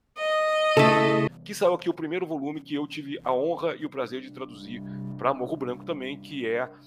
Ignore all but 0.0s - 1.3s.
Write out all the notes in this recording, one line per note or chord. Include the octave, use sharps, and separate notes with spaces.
D#5
C#3 A3 E4 A4